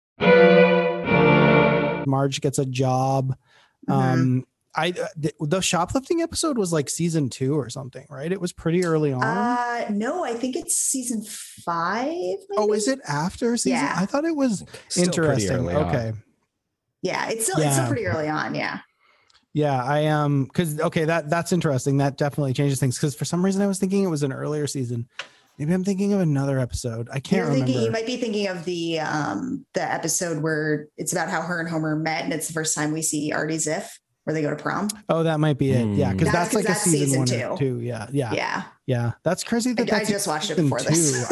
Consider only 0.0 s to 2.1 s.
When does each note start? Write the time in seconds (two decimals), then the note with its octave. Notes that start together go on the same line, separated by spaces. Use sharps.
0.19 F3 F#3 B4 D5
1.06 D2 C#3 F3 A3 D4 A#4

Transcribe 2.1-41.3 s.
Marge gets a job. Mhm. Um, I the, the shoplifting episode was like season two or something, right? It was pretty early on. Uh, no, I think it's season five. oh, maybe? is it after season? Yeah. I thought it was Still interesting. early on. Okay. Yeah, it's still it's still pretty early on. Yeah. Yeah, I um cuz okay, that that's interesting. That definitely changes things cuz for some reason I was thinking it was an earlier season. Maybe I'm thinking of another episode. I can't You're thinking remember. you might be thinking of the um the episode where it's about how her and Homer met and it's the first time we see Artie Ziff where they go to prom. oh, that might be it. Yeah, Hmm. cuz That's that's, like a season, season 1 or two. 2. Yeah. Yeah. Yeah. Yeah. That's crazy that I- I just watched it before this.